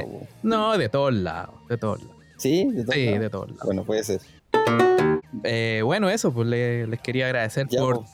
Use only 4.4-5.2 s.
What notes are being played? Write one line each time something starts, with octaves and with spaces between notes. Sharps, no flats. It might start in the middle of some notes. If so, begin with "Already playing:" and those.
A4
A#2
F#4
D#2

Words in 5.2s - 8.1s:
Eh, bueno, eso, pues le- les quería agradecer Ya, por, pues.